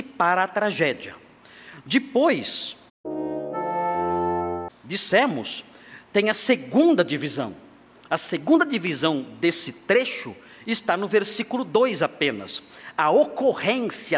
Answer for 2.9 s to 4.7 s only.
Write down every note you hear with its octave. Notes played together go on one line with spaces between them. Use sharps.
D2 D#4
F3 A4
F2